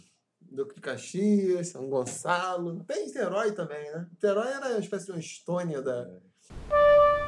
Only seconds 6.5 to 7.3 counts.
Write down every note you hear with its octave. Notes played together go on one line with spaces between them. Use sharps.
D5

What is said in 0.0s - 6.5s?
Duque de Caxias, São Gonçalo. Tem Niterói também, né? Niterói era uma espécie de uma Estônia da,